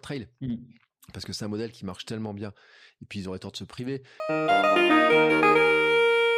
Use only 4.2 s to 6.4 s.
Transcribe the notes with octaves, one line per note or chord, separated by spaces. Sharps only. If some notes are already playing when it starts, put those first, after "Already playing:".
Already playing: D#5
D#3
G2 F5
D#5
G2
F4
A#3 D#4
D#3 A#4
D#2 A#4
G#4
D#2
A#4